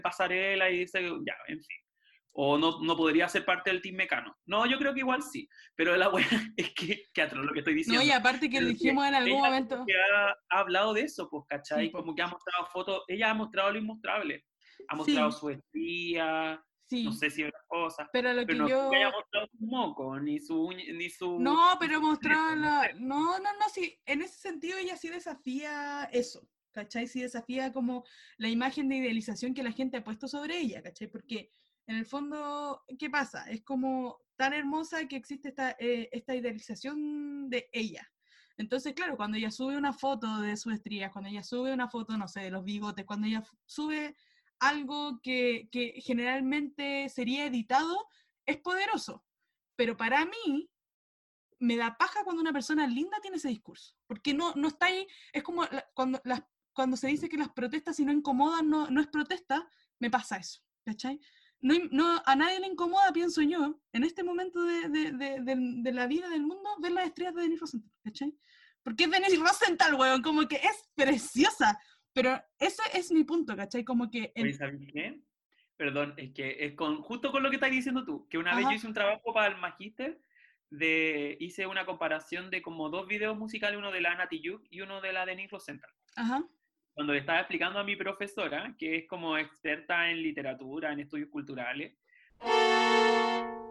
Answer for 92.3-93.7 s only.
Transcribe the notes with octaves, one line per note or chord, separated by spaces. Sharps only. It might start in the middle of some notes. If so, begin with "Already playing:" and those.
A#3 F#4 A4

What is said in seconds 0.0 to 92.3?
pasarela y dice, ya, en fin. O no, no podría ser parte del team mecano. No, yo creo que igual sí. Pero la buena es que, que atroz lo que estoy diciendo. No, y aparte que Pero dijimos en algún momento... que ha, ha hablado de eso, pues, ¿cachai? Sí, como que ha mostrado fotos, ella ha mostrado lo inmostrable. Ha mostrado Sí. su estría, Sí, no sé si otras cosas, pero lo que pero no yo... que haya mostrado su moco, ni su ni su... No, pero teléfono, la... No, no, no, sí. En ese sentido ella sí desafía eso, ¿cachai? Sí desafía como la imagen de idealización que la gente ha puesto sobre ella, ¿cachai? Porque en el fondo, ¿qué pasa? Es como tan hermosa que existe esta, eh, esta idealización de ella. Entonces, claro, cuando ella sube una foto de sus estrías, cuando ella sube una foto, no sé, de los bigotes, cuando ella sube algo que, que generalmente sería editado, es poderoso. Pero para mí, me da paja cuando una persona linda tiene ese discurso. Porque no, no está ahí, es como la- cuando, las, cuando se dice que las protestas si no incomodan no, no es protesta, me pasa eso, ¿cachai? No, no, a nadie le incomoda, pienso yo, en este momento de, de- de- de- la vida del mundo, ver las estrellas de Denise Rosenthal, ¿cachai? Porque es Denise Rosenthal, weón, como que es preciosa. Pero ese es mi punto, ¿cachai? Como que... Oye, ¿sabes qué? Perdón, es que es con, justo con lo que estás diciendo tú, que una vez Ajá. yo hice un trabajo para el Magíster, de, hice una comparación de como dos videos musicales, uno de la Ana Tijoux y uno de la Denise Rosenthal. Ajá, Cuando le estaba explicando a mi profesora, que es como experta en literatura, en estudios culturales,